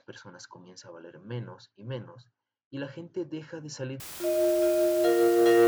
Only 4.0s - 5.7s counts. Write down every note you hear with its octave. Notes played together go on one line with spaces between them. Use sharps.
F4 D#5
F4 D#5
F4 A#4 F5
F4 A#4 F5